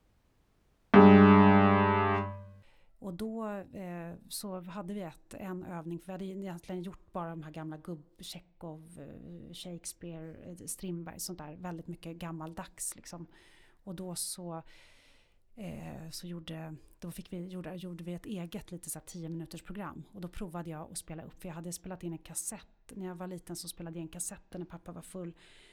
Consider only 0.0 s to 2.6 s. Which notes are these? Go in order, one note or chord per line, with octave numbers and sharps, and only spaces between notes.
G2 G#3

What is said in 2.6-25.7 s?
och då eh, så hade vi ett, en övning, för vi hade egentligen gjort bara de här gamla gubb, Tjechov, eh, Shakespeare, eh, Strindberg, sånt där väldigt mycket gammaldags liksom. Och då så eh, så gjorde, då fick vi, gjorde, gjorde vi ett eget lite så här 10 minuters program och då provade jag att spela upp för jag hade spelat in en kassett. När jag var liten så spelade jag in kassetter när pappa var full